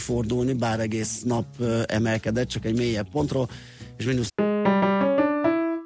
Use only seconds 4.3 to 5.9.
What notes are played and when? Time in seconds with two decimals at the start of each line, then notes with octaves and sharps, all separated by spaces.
4.39 G#3
4.65 G3
4.82 G3
5.01 C#4
5.18 D4
5.44 E4